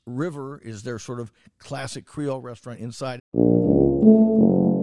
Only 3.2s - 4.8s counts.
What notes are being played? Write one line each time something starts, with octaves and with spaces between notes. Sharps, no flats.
A#1
C#2
A3
F#1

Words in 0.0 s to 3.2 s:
River is their sort of classic Creole restaurant inside